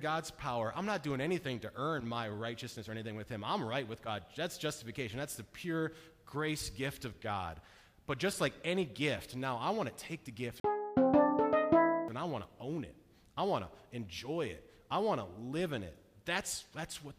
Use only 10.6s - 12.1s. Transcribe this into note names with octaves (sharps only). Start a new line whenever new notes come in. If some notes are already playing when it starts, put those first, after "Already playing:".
G#4
C4
D4
A4
D#5
E4